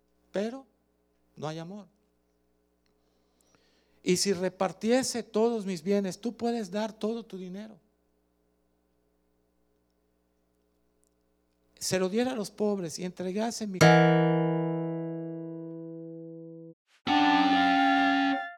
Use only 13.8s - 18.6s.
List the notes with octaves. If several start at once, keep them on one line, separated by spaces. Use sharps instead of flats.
E3 A#4 D#5 F#5
C#4 D4 F#5 G5 A5
F5 A6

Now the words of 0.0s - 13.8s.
pero no hay amor. Y si repartiese todos mis bienes, tú puedes dar todo tu dinero. Se lo diera a los pobres y entregase mi